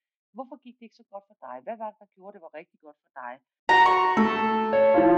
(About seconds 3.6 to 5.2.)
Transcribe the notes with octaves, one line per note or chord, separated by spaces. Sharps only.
F#4 A#5
C#6
A3 A4
C#5
F3 E4 F4